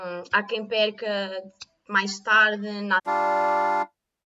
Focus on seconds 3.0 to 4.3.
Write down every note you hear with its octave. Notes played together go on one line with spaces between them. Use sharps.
G3 D4 F4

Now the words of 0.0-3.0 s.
há quem perca mais tarde, na